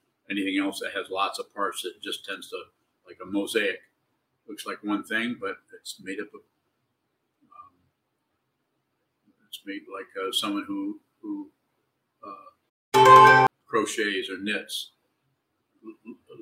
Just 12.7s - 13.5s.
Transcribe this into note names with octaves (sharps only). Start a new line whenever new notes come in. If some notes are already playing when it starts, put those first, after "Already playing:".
C3 A3 A4
C5
A4
G4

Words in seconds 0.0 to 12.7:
anything else that has lots of parts that just tends to like a mosaic. Looks like one thing, but it's made up of. Um, it's made like uh, someone who who uh,